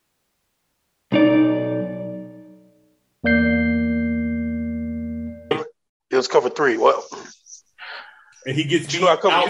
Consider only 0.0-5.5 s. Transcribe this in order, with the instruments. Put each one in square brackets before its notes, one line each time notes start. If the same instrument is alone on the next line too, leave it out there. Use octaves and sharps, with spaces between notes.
[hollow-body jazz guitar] B1 D#4 D5
[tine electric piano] E2 A#3 D5 G6 C7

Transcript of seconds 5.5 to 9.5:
It was, it was cover three. Well, and he gets you know, I cover, outside.